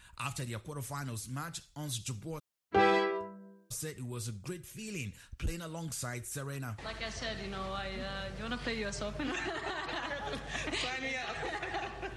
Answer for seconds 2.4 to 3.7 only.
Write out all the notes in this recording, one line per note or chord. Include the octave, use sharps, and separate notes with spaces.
G3 E4 G4 B4 E5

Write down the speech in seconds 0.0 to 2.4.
After their quarterfinals match, Ons Jabeur